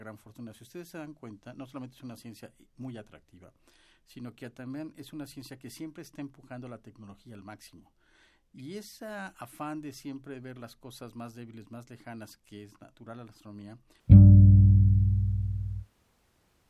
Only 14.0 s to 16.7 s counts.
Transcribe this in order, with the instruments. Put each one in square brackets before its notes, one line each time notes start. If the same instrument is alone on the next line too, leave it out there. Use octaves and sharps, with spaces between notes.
[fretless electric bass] A#1 G2 G3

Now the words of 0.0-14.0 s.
gran fortuna. Si ustedes se dan cuenta, no solamente es una ciencia muy atractiva, sino que también es una ciencia que siempre está empujando la tecnología al máximo. Y ese afán de siempre ver las cosas más débiles, más lejanas, que es natural a la astronomía,